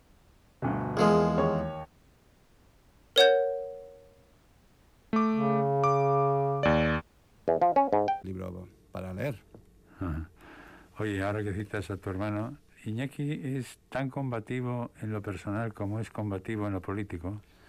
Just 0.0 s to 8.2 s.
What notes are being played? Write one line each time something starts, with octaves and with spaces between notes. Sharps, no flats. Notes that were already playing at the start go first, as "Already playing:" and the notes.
G1 D2 B2
E2 F3 G#3 A#3 G#4
D#2 C#5
A#4 C#5 F#5 G6
A3 D6
C#3
D6
D#2 D5
E2
F3
C#4
G#2
G5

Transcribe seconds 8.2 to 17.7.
libro para leer. Ajá. Oye, ahora que citas a tu hermano, Iñaki es tan combativo en lo personal como es combativo en lo político,